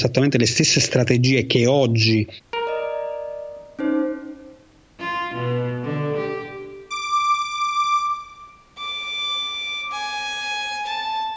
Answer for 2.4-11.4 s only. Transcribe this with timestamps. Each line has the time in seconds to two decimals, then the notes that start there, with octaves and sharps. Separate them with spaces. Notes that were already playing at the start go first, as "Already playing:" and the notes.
2.53 A#4
2.67 D5 D#5
3.79 C#4 D#4 C5
5.00 F4
5.35 B2
5.83 D3
6.17 G4
6.90 D6
8.78 D6
9.92 G#5
10.86 A5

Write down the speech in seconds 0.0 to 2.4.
esattamente le stesse strategie che oggi